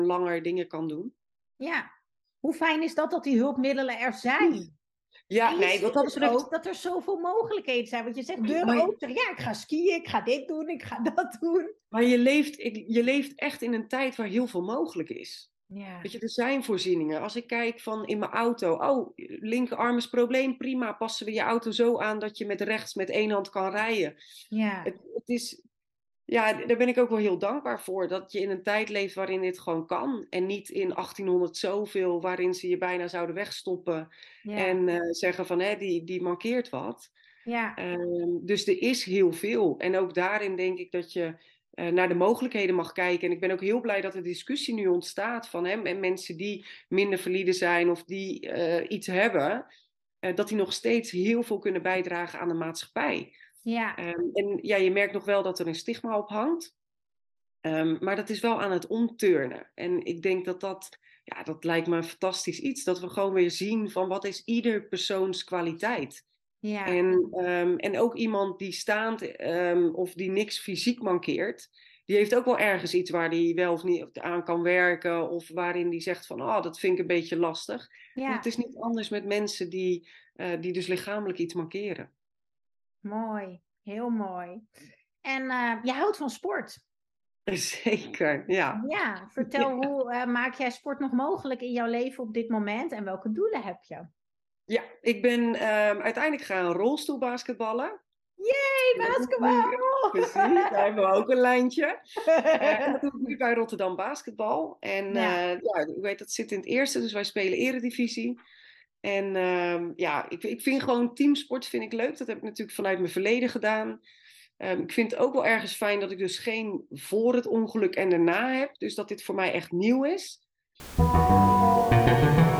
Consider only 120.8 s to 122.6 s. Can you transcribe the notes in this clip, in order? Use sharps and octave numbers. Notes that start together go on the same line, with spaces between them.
E2 B3
E2 F#4 B4
G2 B3
F#4 B4
A#3
D4 F#4 B4
A#2 A#3
B2 D4 F#4 B4
D3 D4
E3 F#4 A#4 E5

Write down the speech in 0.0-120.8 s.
langer dingen kan doen. ja. Hoe fijn is dat dat die hulpmiddelen er zijn? Ja, nee, dat dus betreft. ook dat er zoveel mogelijkheden zijn. Want je zegt deuren Maar- open. zeg, Ja, ik ga skiën, ik ga dit doen, ik ga dat doen. Maar je leeft, je leeft echt in een tijd waar heel veel mogelijk is. Ja, Weet je, er zijn voorzieningen. Als ik kijk van in mijn auto, oh, linkerarm is probleem, prima. Passen we je auto zo aan dat je met rechts met één hand kan rijden. ja, Het, het is, ja, daar ben ik ook wel heel dankbaar voor. Dat je in een tijd leeft waarin dit gewoon kan. En niet in 1800 zoveel, waarin ze je bijna zouden wegstoppen. ja, En eh, zeggen van, hè, die, die mankeert wat. ja, Ehm, dus er is heel veel. En ook daarin denk ik dat je eh, naar de mogelijkheden mag kijken. En ik ben ook heel blij dat er discussie nu ontstaat van hè, en mensen die minder valide zijn of die eh, iets hebben, dat die nog steeds heel veel kunnen bijdragen aan de maatschappij. Ja, Ehm, en ja, je merkt nog wel dat er een stigma op hangt. Ehm, maar dat is wel aan het omturnen. En ik denk dat dat, ja, dat lijkt me een fantastisch iets. Dat we gewoon weer zien van wat is ieder persoons kwaliteit. ja, En, ehm, en ook iemand die staand of die niks fysiek mankeert, die heeft ook wel ergens iets waar hij wel of niet aan kan werken. Of waarin die zegt van, oh, dat vind ik een beetje lastig. Ja. het is niet anders met mensen die, eh, die dus lichamelijk iets mankeren. Mooi, heel mooi. En eh, je houdt van sport. Zeker, ja. Ja, vertel hoe eh, maak jij sport nog mogelijk in jouw leven op dit moment en welke doelen heb je? Ja, ik ben ehm, uiteindelijk gaan rolstoelbasketballen. Hey, basketbal! Precies, daar hebben we ook een lijntje. Eh, dat doe ik nu bij Rotterdam Basketbal. En Ja. ja, ja ik weet dat zit in het eerste, dus wij spelen eredivisie. En ehm, ja, ik, ik vind gewoon teamsport vind ik leuk. Dat heb ik natuurlijk vanuit mijn verleden gedaan. Ehm, ik vind het ook wel ergens fijn dat ik dus geen voor het ongeluk en daarna heb. Dus dat dit voor mij echt nieuw is.